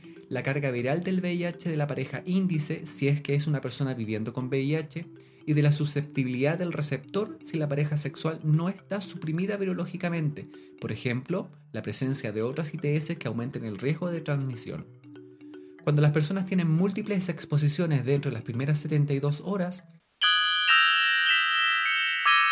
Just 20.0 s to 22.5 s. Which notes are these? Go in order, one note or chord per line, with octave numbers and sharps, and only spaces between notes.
D#6 F#6 G#6 D7 F#7 G7
D#6 E6 G6 A#6 E7 F7
B6 E7 F7 G7
C#7
D6 E6 G#6 A#6 D#7 G7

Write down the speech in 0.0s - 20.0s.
la carga viral del VIH de la pareja índice si es que es una persona viviendo con VIH, y de la susceptibilidad del receptor si la pareja sexual no está suprimida virológicamente, por ejemplo, la presencia de otras ITS que aumenten el riesgo de transmisión. Cuando las personas tienen múltiples exposiciones dentro de las primeras 72 horas,